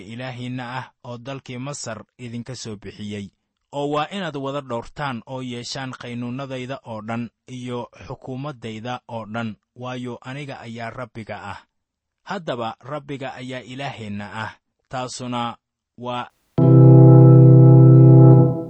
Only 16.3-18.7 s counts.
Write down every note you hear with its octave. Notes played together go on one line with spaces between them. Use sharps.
C3 E3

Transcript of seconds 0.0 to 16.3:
ilaahiinna ah oo dalkii masar idinka soo bixiyey oo waa inaad wada dhowrtaan oo yeeshaan qaynuunnadayda oo dhan iyo xukuumaddayda oo dhan waayo aniga ayaa rabbiga ah. Haddaba rabbiga ayaa ilaaheenna ah. Taasuna waa